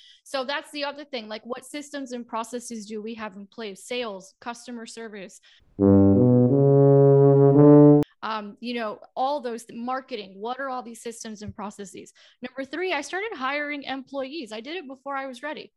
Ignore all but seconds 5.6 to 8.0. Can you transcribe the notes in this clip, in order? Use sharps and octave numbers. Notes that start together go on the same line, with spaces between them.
G2
B2
C#3
D3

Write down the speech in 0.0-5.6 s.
so that's the other thing like what systems and processes do we have in place sales customer service